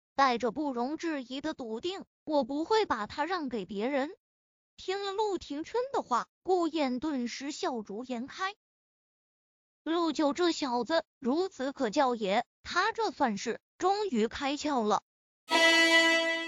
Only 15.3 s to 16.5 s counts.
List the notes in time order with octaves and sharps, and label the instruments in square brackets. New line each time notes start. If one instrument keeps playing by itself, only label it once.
[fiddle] E4 E5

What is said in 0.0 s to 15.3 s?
带着不容置疑的笃定。我不会把他让给别人。听了陆廷琛的话，顾燕顿时笑逐颜开。陆九这小子如此可教也，他这算是终于开窍了。